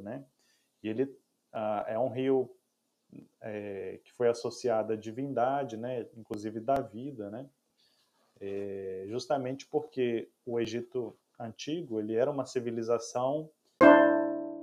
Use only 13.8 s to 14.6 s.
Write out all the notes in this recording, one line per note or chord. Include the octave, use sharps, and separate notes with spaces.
D4 E4 C5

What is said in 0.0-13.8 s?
Né? E ele ah, é um rio é, que foi associado à divindade, né? inclusive da vida, né? É, justamente porque o Egito antigo ele era uma civilização